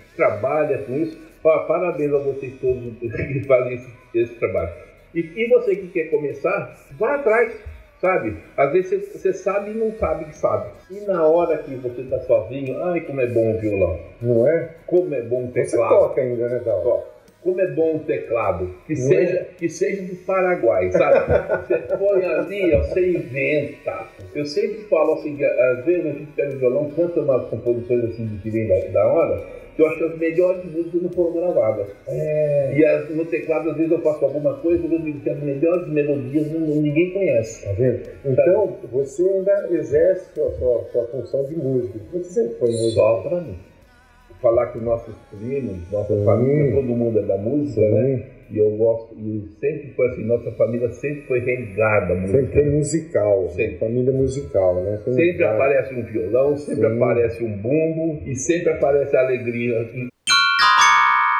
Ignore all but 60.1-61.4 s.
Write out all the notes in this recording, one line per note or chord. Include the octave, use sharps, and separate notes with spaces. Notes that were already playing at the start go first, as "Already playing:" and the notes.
C#6 F6 F#6 D7 E7 G7
B5 C6 D#6 F#6 G#6 A#6
A#5 B5 D6 G#6 A6 C#7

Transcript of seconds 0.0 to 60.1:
trabalha com isso. Parabéns a vocês todos que fazem esse, esse trabalho. E, e, você que quer começar, vá atrás, sabe? Às vezes você, sabe e não sabe que sabe. E na hora que você está sozinho, ai como é bom o violão. Não é? Como é bom o teclado. Você toca ainda, né, Dal? Toca como é bom o teclado, que, seja, é? que seja do Paraguai, sabe? você põe ali, ó, você inventa. Eu sempre falo assim, às vezes a gente pega o violão, canta umas composições assim de que vem da, hora, eu acho que as melhores músicas não foram gravadas. É. E as, no teclado, às vezes eu faço alguma coisa e eu digo que as melhores melodias não, ninguém conhece. Tá vendo? Então, sabe? você ainda exerce a sua, sua função de músico. Você sempre foi músico. Só pra mim falar que nossos primos, nossa família, todo mundo é da música, Sim. né? E eu gosto, e sempre foi assim, nossa família sempre foi música. Sempre foi musical, sempre. família musical, né? Sempre, sempre aparece um violão, sempre Sim. aparece um bumbo e sempre aparece a alegria